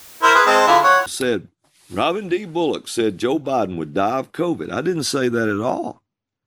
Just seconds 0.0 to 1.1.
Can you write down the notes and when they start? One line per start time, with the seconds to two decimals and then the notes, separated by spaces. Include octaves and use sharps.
0.23 E4 A#4 C5
0.35 G#4 B4
0.46 G#3 C4 A5
0.67 D3 E4 F4
0.84 C#5 F#5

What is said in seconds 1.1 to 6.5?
said Robin D. Bullock said Joe Biden would die of COVID. I didn't say that at all.